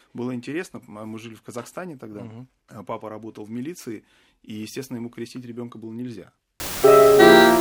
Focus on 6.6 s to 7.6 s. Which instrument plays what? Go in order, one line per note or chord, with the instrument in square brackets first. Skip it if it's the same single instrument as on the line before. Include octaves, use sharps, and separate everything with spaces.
[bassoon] C#3 [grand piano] G4 D#5 [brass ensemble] E5
[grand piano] F3 E4 [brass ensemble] A#3 [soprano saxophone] G4